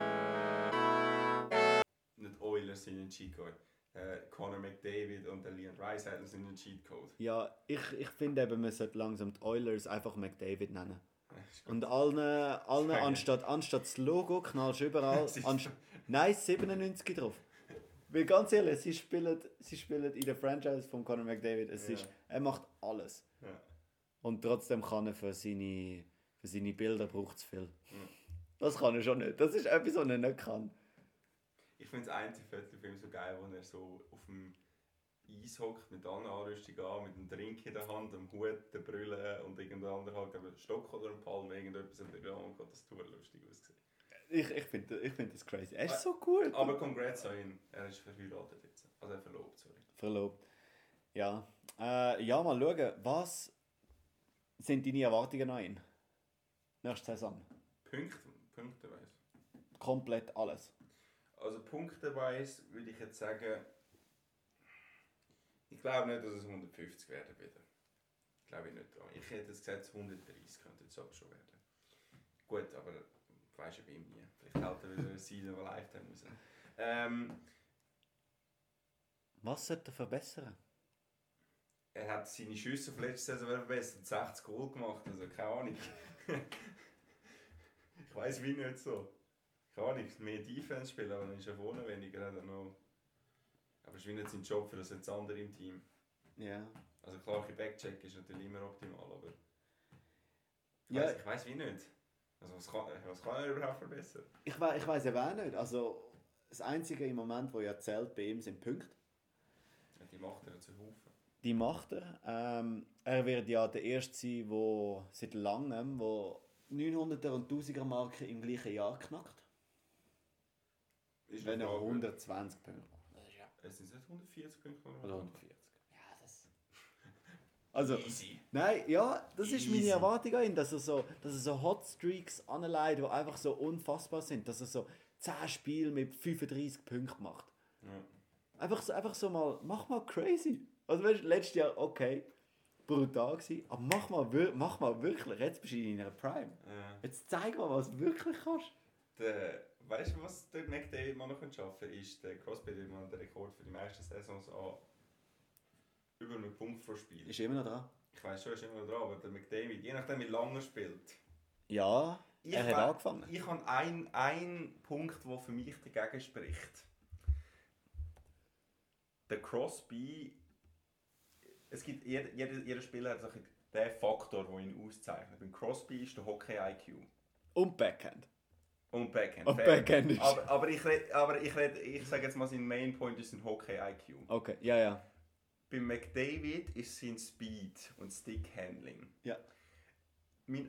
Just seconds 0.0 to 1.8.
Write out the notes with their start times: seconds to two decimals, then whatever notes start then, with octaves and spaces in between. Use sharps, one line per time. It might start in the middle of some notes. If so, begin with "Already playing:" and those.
Already playing: A2 E3 G#3 C#4
0.31 D#4
0.71 B2 A3 E4
1.52 B2 F#3 A3 A4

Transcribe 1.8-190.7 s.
nicht Oilers sind ein Cheatcode. Äh, Conor McDavid und der Leon Draisaitl sind ein Cheatcode. Ja, ich, ich finde eben, man sollte langsam die Oilers einfach McDavid nennen. Und allen, allen anstatt, anstatt das Logo knallst du überall Nein, 97 drauf. Weil ganz ehrlich, sie spielen, sie spielen in der Franchise von Conor McDavid. Es Ja. ist, er macht alles. Ja. Und trotzdem kann er für seine, für seine Bilder braucht es viel. Das kann er schon nicht. Das ist etwas, was er nicht kann. Ich finde das einzige Foto von ihm so geil, wo er so auf dem Eis hockt, mit allen Anrüstung an, mit einem Drink in der Hand, einem Hut, der Brille und irgendein anderer halt, glaube ich, einen Stock oder einen Palm, irgendetwas in der Hand, das tut lustig ausgesehen. Ich, ich finde ich find das crazy. Er ist so gut. Aber congrats an ihn, er ist verheiratet jetzt. Also er verlobt, sorry. Verlobt. Ja. Äh, ja, mal schauen, was sind deine Erwartungen an ihn? Nächste Saison. Punkte, punkteweise. Komplett alles. Also punkteweise würde ich jetzt sagen, ich glaube nicht, dass es 150 werden wieder. Glaube ich nicht dran. Ich hätte jetzt gesagt, 130 könnte es auch schon werden. Gut, aber weißt du bei ihm nie. Vielleicht hält er wieder eine Season a Lifetime raus. Ähm, Was sollte er verbessern? er hat seine Schüsse auf letzte Saison verbessert, 60 Goal gemacht, also keine Ahnung. ich weiß wie nicht so. Keine Ahnung, mehr Defense spielen, aber dann ist er vorne weniger. Hat er noch... Aber es ist wie nicht sein Job für das jetzt andere im Team. Ja. Also klar, ein Backcheck ist natürlich immer optimal, aber ich Ja. weiss, ich weiß wie nicht. Also was kann, was kann er überhaupt verbessern? Ich, we ich weiß eben auch nicht. Also, das Einzige im Moment, wo ja zählt bei ihm, sind Punkte. Ja, die macht er zu Haufen. Die macht er. Ähm, er wird ja der Erste sein, der seit langem, wo 900er und 1000er Marke im gleichen Jahr knackt. Ist Wenn er Frage. 120 Punkte macht. Ja... Es sind nicht 140 Punkte oder Oder 140. Also... Easy. Nein, ja, das ist meine. Erwartung an ihn, dass er so, dass er so Hotstreaks anleitet, die einfach so unfassbar sind, dass er so 10 Spiele mit 35 Punkten gemacht. Ja. Einfach so, einfach so mal, mach mal crazy. Also weißt du, letztes Jahr, okay, brutal gewesen, aber mach mal, mach mal wirklich, jetzt bist du in deiner Prime. Ja. Jetzt zeig mal, was du wirklich kannst. Der, weißt du, was der McDavid mal noch schaffen könnte? Ist der Crosby der den Rekord für die meisten Saisons an über einen Punkt pro Spiel. Ist immer noch dran. Ich weiß schon, er ist immer noch dran, aber der McDavid, je nachdem wie lange er spielt. Ja, Ich er hat we- angefangen. Ich habe einen, einen Punkt, der für mich dagegen spricht. Der Crosby. Es gibt, jeder, jeder, jeder Spieler hat so ein den Faktor, der ihn auszeichnet. Beim Crosby ist der Hockey-IQ. Und Backhand. Und Backhand. Und. Backhand Aber, aber ich red, aber ich, red, ich sage jetzt mal, sein Main Point ist sein Hockey-IQ. Okay, ja, ja. Bei McDavid ist sein Speed und Stick-Handling. Ja. Mein